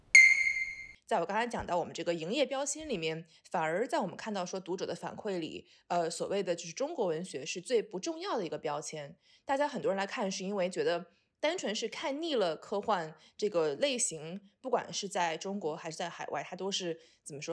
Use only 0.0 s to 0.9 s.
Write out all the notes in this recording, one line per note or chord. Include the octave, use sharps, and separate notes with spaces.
C7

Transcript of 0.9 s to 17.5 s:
在我刚才讲到我们这个营业标签里面，反而在我们看到说读者的反馈里，呃，所谓的就是中国文学是最不重要的一个标签。大家很多人来看是因为觉得。单纯是看腻了科幻这个类型，不管是在中国还是在海外，它都是怎么说？